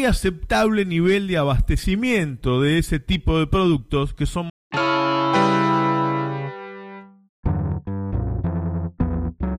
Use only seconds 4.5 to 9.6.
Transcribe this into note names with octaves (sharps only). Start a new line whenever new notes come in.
C#3 E4 C#5 A5 F6
G3 B4 G5
E2 G2 D3 F#3
G2
B1 F#2 A#2
F2 E3 F3
A#1 E2 F3 B3
C#2 F#3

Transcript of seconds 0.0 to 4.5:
aceptable nivel de abastecimiento de ese tipo de productos que son